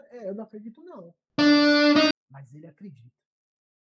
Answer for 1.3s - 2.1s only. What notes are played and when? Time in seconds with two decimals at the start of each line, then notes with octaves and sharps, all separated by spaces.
1.39 D4
1.96 D#4